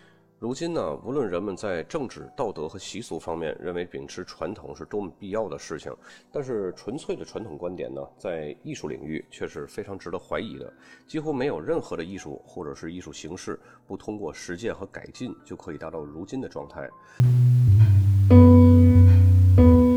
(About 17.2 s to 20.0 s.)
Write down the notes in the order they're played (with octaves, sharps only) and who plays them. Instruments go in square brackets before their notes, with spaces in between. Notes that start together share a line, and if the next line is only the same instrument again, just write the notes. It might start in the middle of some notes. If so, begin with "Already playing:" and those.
Already playing: [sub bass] B2
G2
A2
G2
[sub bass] F#2 [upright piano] B3
[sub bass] F#2
[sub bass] E2 [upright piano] B3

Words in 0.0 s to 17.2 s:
如今呢，无论人们在政治、道德和习俗方面认为秉持传统是多么必要的事情，但是纯粹的传统观点呢，在艺术领域却是非常值得怀疑的。几乎没有任何的艺术或者是艺术形式不通过实践和改进就可以达到如今的状态。